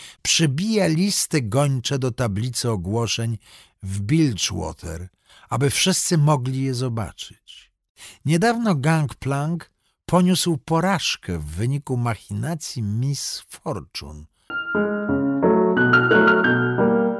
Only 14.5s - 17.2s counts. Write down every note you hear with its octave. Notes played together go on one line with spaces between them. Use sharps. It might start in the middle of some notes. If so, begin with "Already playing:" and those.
Already playing: F6
G#3
C#3
F#3 A3
B2 F#6
F6
F#3 A3 F#6
F6
B2 G6
G3 A#3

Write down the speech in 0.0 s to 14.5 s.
przybija listy gończe do tablicy ogłoszeń w Bilgewater, aby wszyscy mogli je zobaczyć. Niedawno Gangplank poniósł porażkę w wyniku machinacji Miss Fortune,